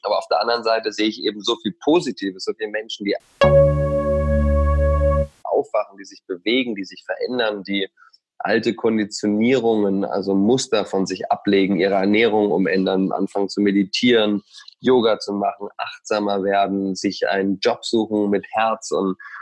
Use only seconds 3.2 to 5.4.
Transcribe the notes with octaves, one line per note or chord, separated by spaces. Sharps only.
D2 C#5